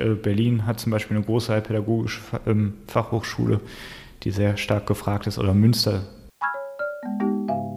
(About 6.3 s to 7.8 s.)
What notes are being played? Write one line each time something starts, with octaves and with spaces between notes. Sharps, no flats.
G#5 B5 C#6 E6 F6 G#6
C#5
D5 F6
G#3 B3
G#3 B3 D#4 G4
G#2 C#3 E5 F5 G#5